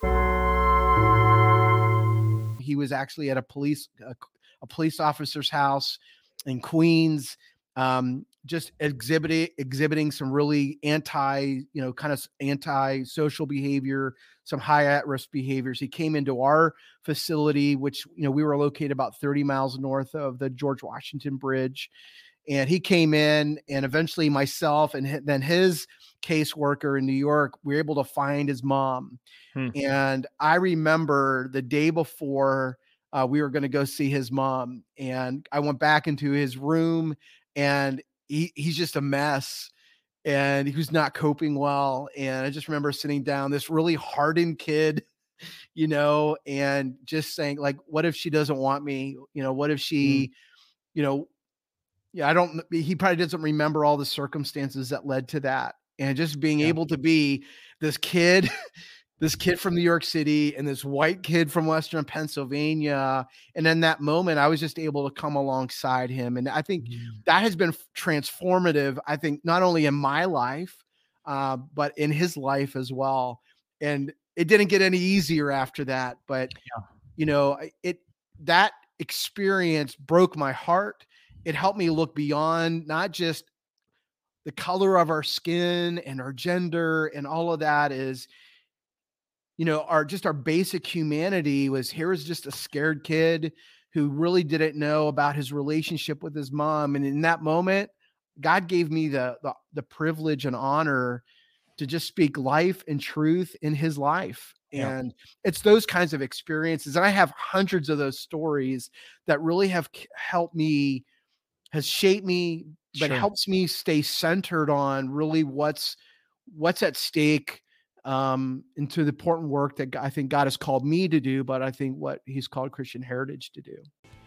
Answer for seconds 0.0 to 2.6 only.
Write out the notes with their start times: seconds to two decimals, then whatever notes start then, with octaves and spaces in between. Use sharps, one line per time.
0.03 B1 F#3 A4 C6
0.97 A2